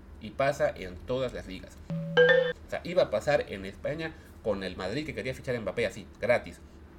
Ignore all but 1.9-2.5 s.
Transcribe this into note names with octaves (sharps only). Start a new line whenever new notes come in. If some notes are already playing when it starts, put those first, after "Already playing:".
Already playing: E3
B4
C5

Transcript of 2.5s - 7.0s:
O sea, iba a pasar en España con el Madrid que quería fichar a Mbappé así, gratis.